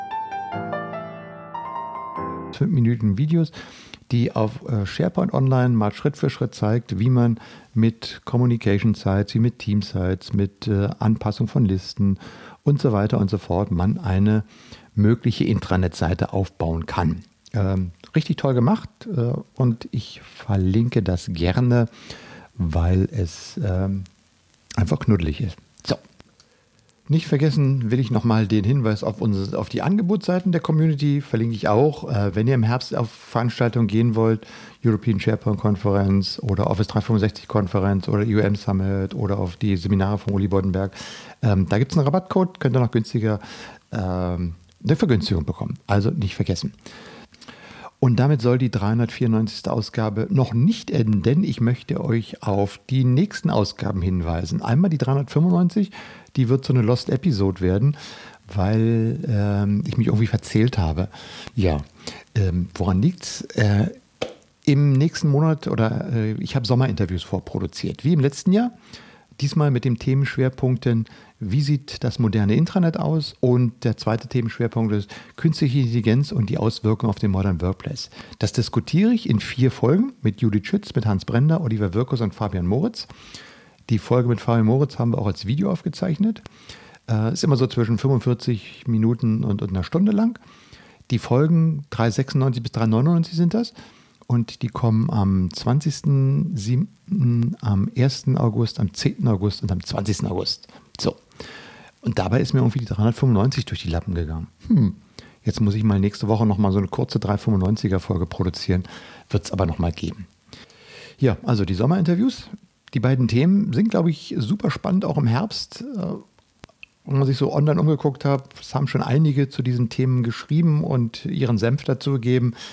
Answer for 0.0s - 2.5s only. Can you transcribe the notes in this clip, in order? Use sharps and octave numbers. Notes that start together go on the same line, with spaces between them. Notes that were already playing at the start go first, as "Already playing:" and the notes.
Already playing: G5
A5
G5
A1 A2 E3 G3 F5
D5
E5
A#5
C6
A#5
C6
F1 F2 E3 G3 C4 C6